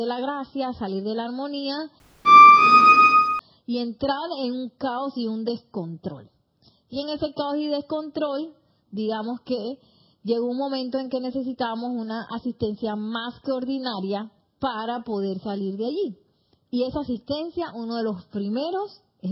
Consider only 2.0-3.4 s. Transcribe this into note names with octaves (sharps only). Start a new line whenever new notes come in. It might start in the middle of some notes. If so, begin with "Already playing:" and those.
D6
D#6